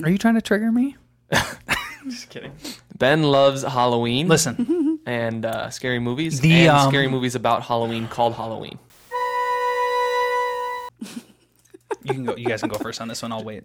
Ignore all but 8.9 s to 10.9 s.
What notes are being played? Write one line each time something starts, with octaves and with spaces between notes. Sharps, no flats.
B4 C#5 A#5 B5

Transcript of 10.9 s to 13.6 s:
you can go. You guys can go first on this one. I'll wait.